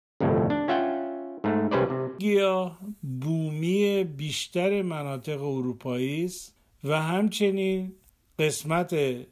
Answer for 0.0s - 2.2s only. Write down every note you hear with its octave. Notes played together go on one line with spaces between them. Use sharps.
G1 C2 F2 A2
D4
C#4 F4 E5 F#5 G5
G#2 A3
C2 G3 C#4 B4 C5 D5
C3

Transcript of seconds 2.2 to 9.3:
گیاه بومی بیشتر مناطق اروپایی است و همچنین قسمت